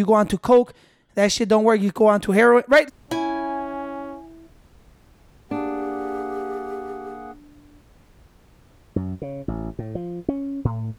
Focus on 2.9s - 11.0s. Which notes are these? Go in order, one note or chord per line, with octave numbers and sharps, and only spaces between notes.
C#4 E4 G#5
A#3 D4 G4 G#4 F#5
F#2
C#3
A1
A2
F3
C#4
A2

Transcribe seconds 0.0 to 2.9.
go on to coke. That shit don't work. You go on to heroin, right?